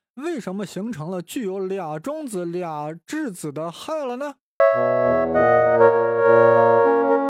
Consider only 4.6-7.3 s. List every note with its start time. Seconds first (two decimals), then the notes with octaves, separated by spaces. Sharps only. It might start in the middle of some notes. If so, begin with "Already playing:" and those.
Already playing: C#5 E5
4.74 B2
5.04 E2
5.34 A#2 D#5 F#5
5.64 A#3
5.79 A#4 C#5
5.95 A#2
6.24 A#2
6.56 A#3
6.85 C#4
7.09 A#4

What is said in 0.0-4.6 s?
为什么形成了具有俩中子、俩质子的氦了呢？